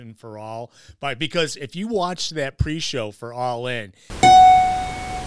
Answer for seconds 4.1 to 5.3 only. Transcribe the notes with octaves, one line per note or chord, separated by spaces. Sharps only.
F#5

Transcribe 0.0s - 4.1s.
and for all. But because if you watched that pre-show for All In,